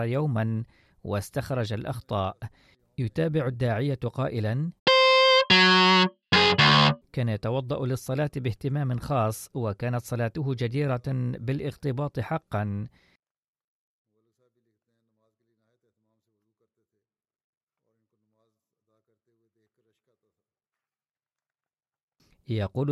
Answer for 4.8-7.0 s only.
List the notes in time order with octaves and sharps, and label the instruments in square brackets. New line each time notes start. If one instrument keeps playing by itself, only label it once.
[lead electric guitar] C5
F#3
F#2 G#4
D2